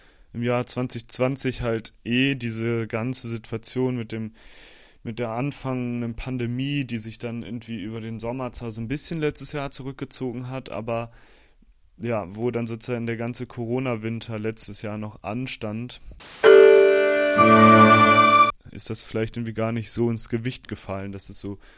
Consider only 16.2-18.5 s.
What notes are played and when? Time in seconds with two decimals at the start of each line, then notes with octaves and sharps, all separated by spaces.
16.44 A3 D4 G4 A4
17.38 A2 D6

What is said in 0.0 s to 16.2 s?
im Jahr 2020 halt eh diese ganze Situation mit dem mit der anfangenden Pandemie, die sich dann irgendwie über den Sommer zwar so ein bisschen letztes Jahr zurückgezogen hat, aber ja, wo dann sozusagen der ganze Corona-Winter letztes Jahr noch anstand,